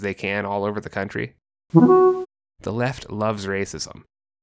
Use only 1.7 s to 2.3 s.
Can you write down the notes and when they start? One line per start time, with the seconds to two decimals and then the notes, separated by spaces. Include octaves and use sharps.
1.73 E3
1.80 B3
1.87 F#4